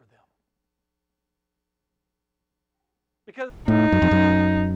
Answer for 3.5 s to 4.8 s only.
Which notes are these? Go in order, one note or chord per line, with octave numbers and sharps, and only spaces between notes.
A2 D#4
F#2
F2
F#2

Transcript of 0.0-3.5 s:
them. Because